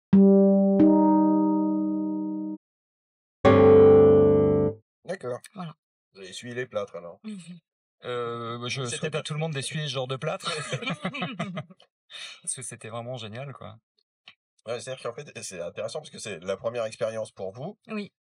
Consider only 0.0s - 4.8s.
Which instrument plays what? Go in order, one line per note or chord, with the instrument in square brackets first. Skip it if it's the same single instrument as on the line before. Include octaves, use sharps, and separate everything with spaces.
[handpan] G3
D#4
[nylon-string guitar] D2 G2 D3 C4 G4 C#5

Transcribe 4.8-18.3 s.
D'accord. Voilà. Vous avez essuyé les plâtres alors. Euh, je C'était souhaite à tout le monde d'essuyer ce genre de plâtre. Parce que c'était vraiment génial, quoi. Ouais, C'est-à-dire qu'en fait, c'est intéressant parce que c'est la première expérience pour vous Oui.